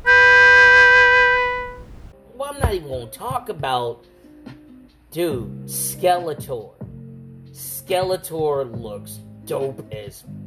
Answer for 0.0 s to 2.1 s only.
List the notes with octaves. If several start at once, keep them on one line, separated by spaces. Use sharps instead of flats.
B4 G6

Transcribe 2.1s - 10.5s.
well, I'm not even gonna talk about, dude, Skeletor. Skeletor looks dope as